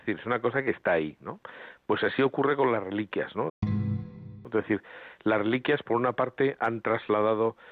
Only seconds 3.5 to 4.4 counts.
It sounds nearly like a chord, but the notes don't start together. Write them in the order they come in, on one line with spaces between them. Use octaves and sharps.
G#2 E3 C3